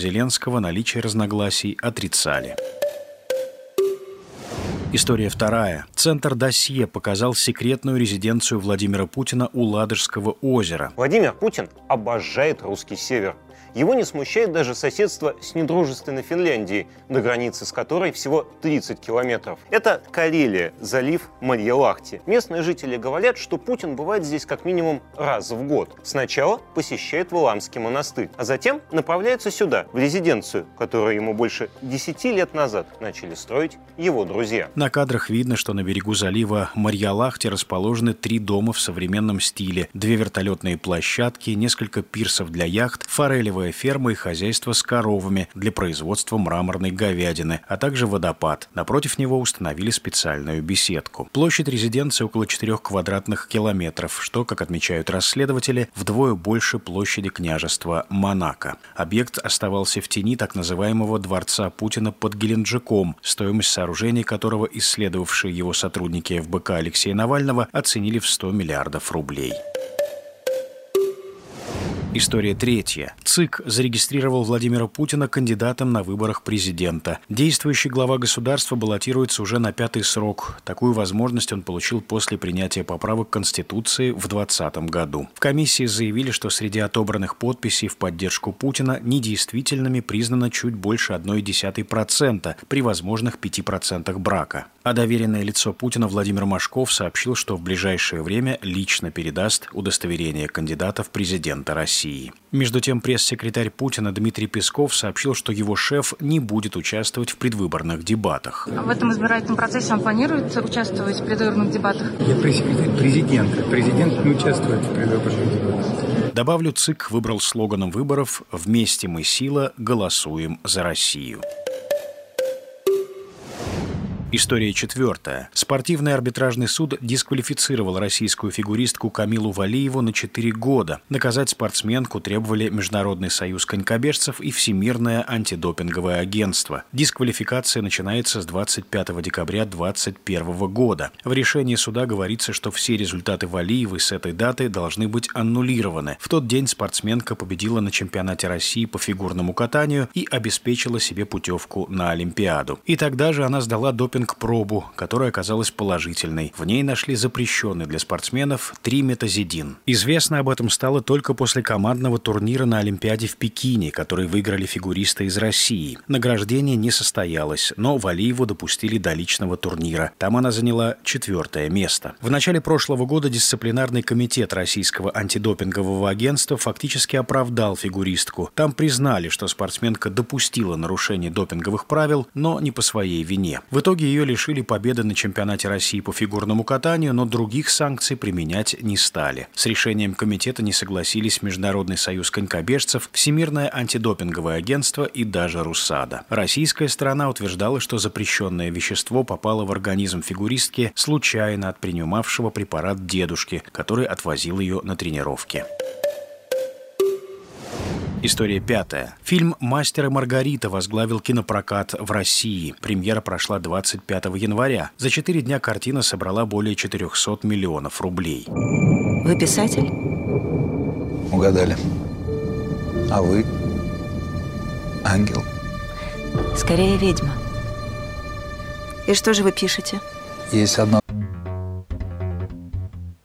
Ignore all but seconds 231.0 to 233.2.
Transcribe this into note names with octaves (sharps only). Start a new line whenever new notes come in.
G#2
F#2
F2
F#2
F2
F#2
F2
F#2
F2
F#2
F2
F#2
F2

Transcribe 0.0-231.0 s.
Зеленского наличие разногласий отрицали. История вторая. Центр «Досье» показал секретную резиденцию Владимира Путина у Ладожского озера. Владимир Путин обожает русский север. Его не смущает даже соседство с недружественной Финляндией, до границы с которой всего 30 километров. Это Карелия, залив Марья-Лахти. Местные жители говорят, что Путин бывает здесь как минимум раз в год. Сначала посещает Валамский монастырь, а затем направляется сюда, в резиденцию, которую ему больше 10 лет назад начали строить его друзья. На кадрах видно, что на берегу залива Марья-Лахти расположены три дома в современном стиле, две вертолетные площадки, несколько пирсов для яхт, форелевая фруктовая ферма и хозяйство с коровами для производства мраморной говядины, а также водопад. Напротив него установили специальную беседку. Площадь резиденции около 4 квадратных километров, что, как отмечают расследователи, вдвое больше площади княжества Монако. Объект оставался в тени так называемого дворца Путина под Геленджиком, стоимость сооружения которого исследовавшие его сотрудники ФБК Алексея Навального оценили в 100 миллиардов рублей. История третья. ЦИК зарегистрировал Владимира Путина кандидатом на выборах президента. Действующий глава государства баллотируется уже на пятый срок. Такую возможность он получил после принятия поправок Конституции в 2020 году. В комиссии заявили, что среди отобранных подписей в поддержку Путина недействительными признано чуть больше 0,1% при возможных 5% брака. А доверенное лицо Путина Владимир Машков сообщил, что в ближайшее время лично передаст удостоверение кандидата в президента России. России. Между тем, пресс-секретарь Путина Дмитрий Песков сообщил, что его шеф не будет участвовать в предвыборных дебатах. В этом избирательном процессе он планирует участвовать в предвыборных дебатах? Я пресс-секретарь президента. Президент не участвует в предвыборных дебатах. Добавлю, ЦИК выбрал слоганом выборов «Вместе мы сила, голосуем за Россию». История четвертая. Спортивный арбитражный суд дисквалифицировал российскую фигуристку Камилу Валиеву на 4 года. Наказать спортсменку требовали Международный союз конькобежцев и Всемирное антидопинговое агентство. Дисквалификация начинается с 25 декабря 2021 года. В решении суда говорится, что все результаты Валиевой с этой даты должны быть аннулированы. В тот день спортсменка победила на чемпионате России по фигурному катанию и обеспечила себе путевку на Олимпиаду. И тогда же она сдала допинг допинг-пробу, которая оказалась положительной. В ней нашли запрещенный для спортсменов триметазидин. Известно об этом стало только после командного турнира на Олимпиаде в Пекине, который выиграли фигуристы из России. Награждение не состоялось, но Валиеву допустили до личного турнира. Там она заняла четвертое место. В начале прошлого года дисциплинарный комитет Российского антидопингового агентства фактически оправдал фигуристку. Там признали, что спортсменка допустила нарушение допинговых правил, но не по своей вине. В итоге ее лишили победы на чемпионате России по фигурному катанию, но других санкций применять не стали. С решением комитета не согласились Международный союз конькобежцев, Всемирное антидопинговое агентство и даже РУСАДА. Российская сторона утверждала, что запрещенное вещество попало в организм фигуристки случайно от принимавшего препарат дедушки, который отвозил ее на тренировки. История пятая. Фильм «Мастер и Маргарита» возглавил кинопрокат в России. Премьера прошла 25 января. За четыре дня картина собрала более 400 миллионов рублей. Вы писатель? Угадали. А вы? Ангел. Скорее ведьма. И что же вы пишете? Есть одна